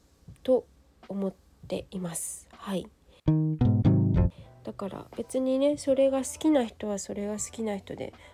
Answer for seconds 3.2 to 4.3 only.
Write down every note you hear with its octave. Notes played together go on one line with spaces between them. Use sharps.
D#3
G#2 B2
G#2 C3 D#3 F#3
D1 G#1 F2